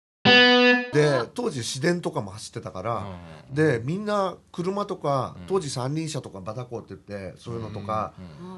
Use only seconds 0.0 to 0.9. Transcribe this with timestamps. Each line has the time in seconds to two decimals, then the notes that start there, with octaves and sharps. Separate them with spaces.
0.27 B3